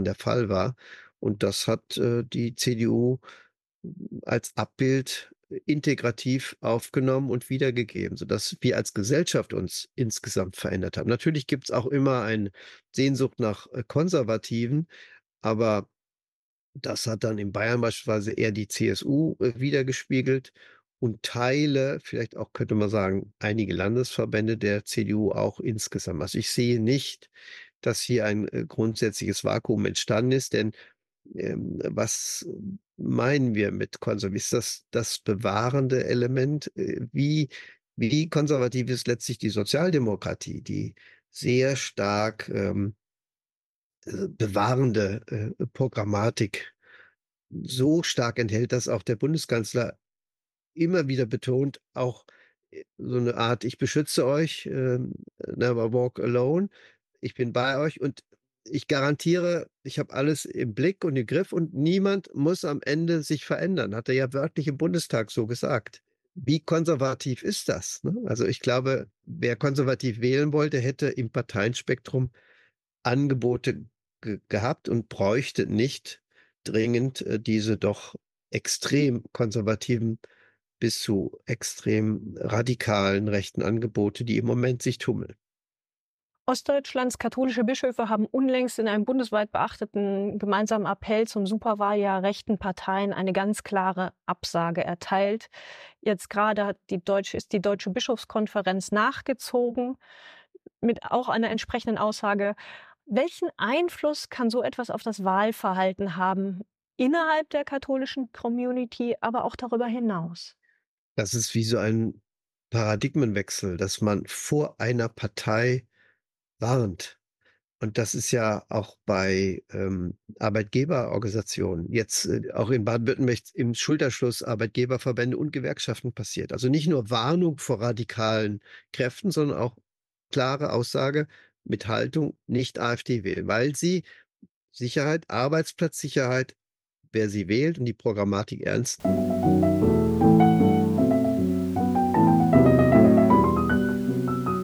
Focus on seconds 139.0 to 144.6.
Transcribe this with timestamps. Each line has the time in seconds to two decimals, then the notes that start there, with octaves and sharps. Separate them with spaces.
139.04 G2 F#3 B3 E5
139.17 E5
139.30 E5
139.43 F#2 D#3 F#3 F#5
139.63 E5
139.82 E2 B2 A3
140.21 A2 E3 A3 G5
140.40 F#5
140.60 G2 E3 A3
140.98 B2 A3 C4 E5
141.11 E5
141.24 E5
141.37 F#2 F#3 C4
141.76 F#2 F#3 B3 F#5
141.95 G5
142.14 A2 E3 B3 A5
142.27 G5
142.40 F#5
142.53 E2 C3 F#3 B3 E5
142.66 D#5
142.79 D#5
142.92 A2 F#3 C4 E5
143.05 D#5
143.17 E5
143.30 E2 B2 G3 B3 B5
143.44 C6
143.56 D#6
143.69 B2 G3 B3 F#6
143.89 F#6
144.07 C3 F#3 B3
144.28 E6
144.46 F#3 D#6